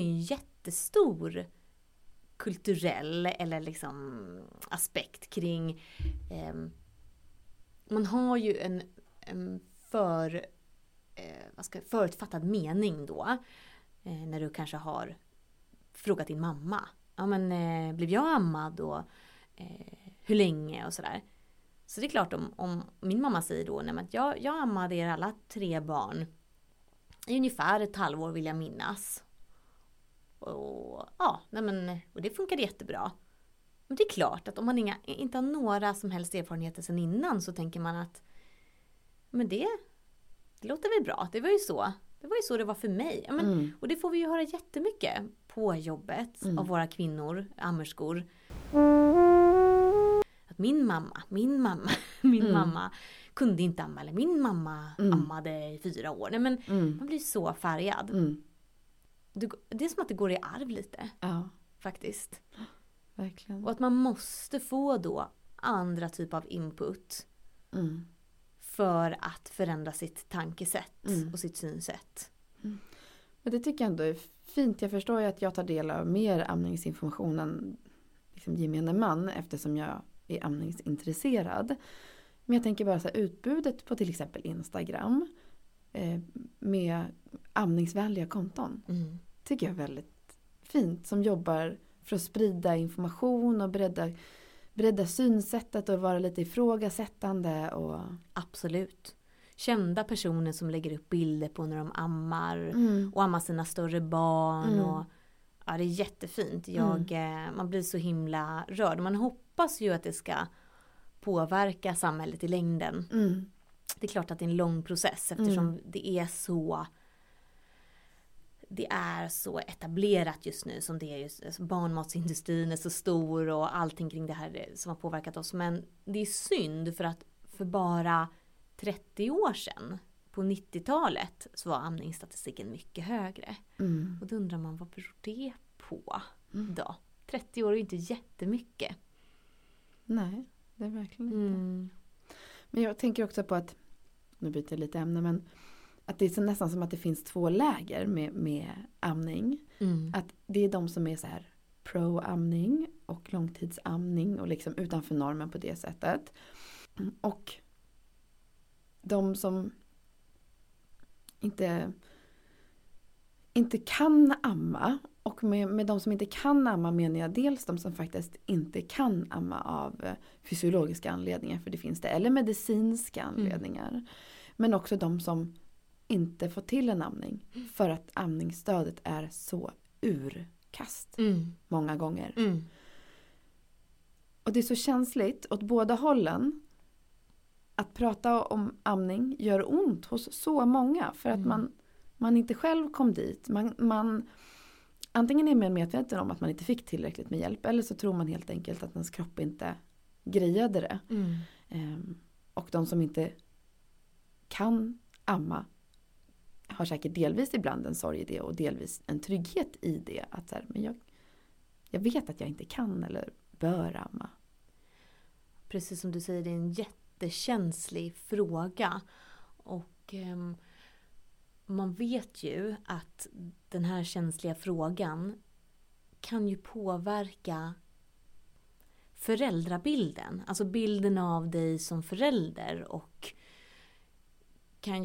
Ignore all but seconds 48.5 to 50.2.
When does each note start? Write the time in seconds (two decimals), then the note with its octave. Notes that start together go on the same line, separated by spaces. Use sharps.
48.74 D4
49.13 F4
49.53 F#4
49.92 G#4